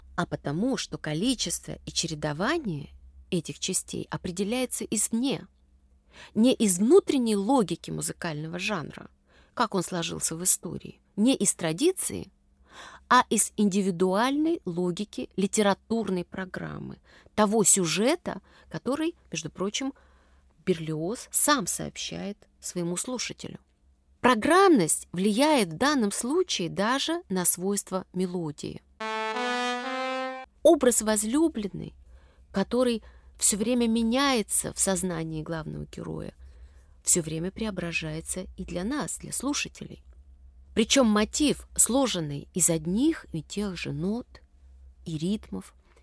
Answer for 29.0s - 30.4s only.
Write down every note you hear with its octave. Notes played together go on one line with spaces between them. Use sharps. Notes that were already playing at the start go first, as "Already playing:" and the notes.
Already playing: A3
B3
C4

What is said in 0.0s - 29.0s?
А потому, что количество и чередование этих частей определяется извне, не из внутренней логики музыкального жанра, как он сложился в истории, не из традиции, а из индивидуальной логики литературной программы, того сюжета, который, между прочим, Берлиоз сам сообщает своему слушателю. Программность влияет в данном случае даже на свойства мелодии.